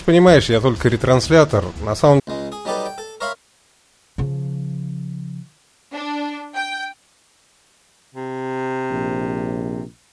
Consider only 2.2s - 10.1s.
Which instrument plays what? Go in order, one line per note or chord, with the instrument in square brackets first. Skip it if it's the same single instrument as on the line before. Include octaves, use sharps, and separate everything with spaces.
[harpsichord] C#2 G#3
G#4
F#3 G3 D#4 G4 A4 B4
G5
A4
A#4 C#5 E5 F5 B5 C6
[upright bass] C#3 F3
[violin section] D4
G5
[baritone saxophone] C3
[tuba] A#1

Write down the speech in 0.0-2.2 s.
понимаешь, я только ретранслятор. На самом